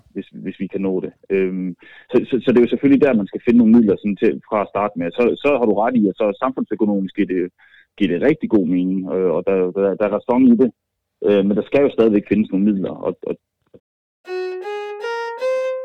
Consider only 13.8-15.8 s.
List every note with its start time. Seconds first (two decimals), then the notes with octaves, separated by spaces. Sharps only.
14.25 F#4
14.63 G#4
15.01 A#4
15.39 C5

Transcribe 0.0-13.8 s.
hvis, hvis vi kan nå det. Øh, så, så, så det er jo selvfølgelig der, man skal finde nogle midler sådan til, fra at starte med. Så, så har du ret i, at så samfundsøkonomisk giver det, giver det rigtig god mening, øh, og der, der, der er ræson i det. Øh, men der skal jo stadigvæk findes nogle midler, og, og